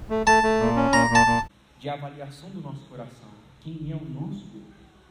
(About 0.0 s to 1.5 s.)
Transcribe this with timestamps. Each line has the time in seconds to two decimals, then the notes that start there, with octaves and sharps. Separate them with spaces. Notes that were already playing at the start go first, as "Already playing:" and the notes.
0.10 A3
0.27 A3 A5
0.43 A3
0.61 A#2
0.76 C#4
0.93 A#2 A#5
1.10 A#2
1.15 A5
1.27 A#2